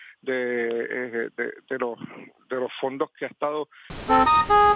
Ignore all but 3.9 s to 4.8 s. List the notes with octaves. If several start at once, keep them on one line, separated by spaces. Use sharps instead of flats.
C4 A4
A#5 D#6
G#4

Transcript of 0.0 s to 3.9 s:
de, eh, los, de los fondos que ha estado